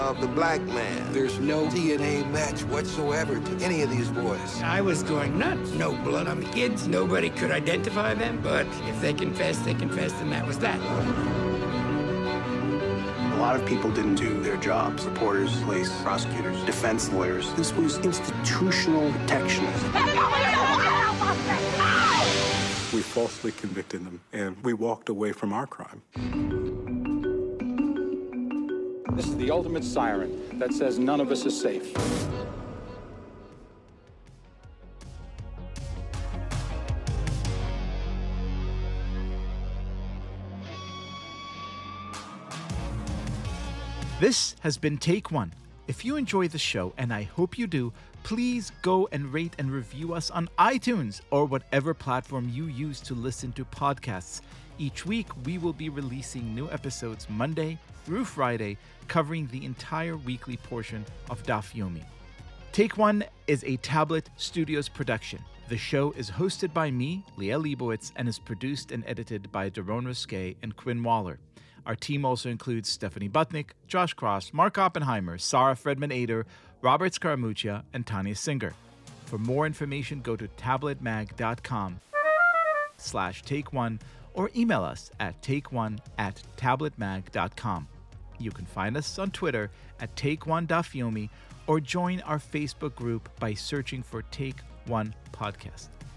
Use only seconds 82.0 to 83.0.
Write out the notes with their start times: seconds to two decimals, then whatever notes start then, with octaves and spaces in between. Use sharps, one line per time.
82.14 D5
82.24 D#5
82.38 F5
82.53 E5
82.64 D#5
82.74 D5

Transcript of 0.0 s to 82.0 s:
of the black man. There's no DNA match whatsoever to any of these boys. I was going nuts. No blood on the kids. Nobody could identify them. But if they confessed, they confessed, and that was that. A lot of people didn't do their jobs. Reporters, police, prosecutors, defense lawyers. This was institutional protectionism. We falsely convicted them, and we walked away from our crime. This is the ultimate siren that says none of us is safe. This has been Take One. If you enjoy the show, and I hope you do, please go and rate and review us on iTunes or whatever platform you use to listen to podcasts. Each week, we will be releasing new episodes Monday through Friday, covering the entire weekly portion of Daf Yomi. Take One is a Tablet Studios production. The show is hosted by me, Liel Leibovitz, and is produced and edited by Daron Ruskay and Quinn Waller. Our team also includes Stephanie Butnick, Josh Cross, Mark Oppenheimer, Sarah Fredman Ader, Robert Scaramuccia, and Tanya Singer. For more information, go to tabletmag.com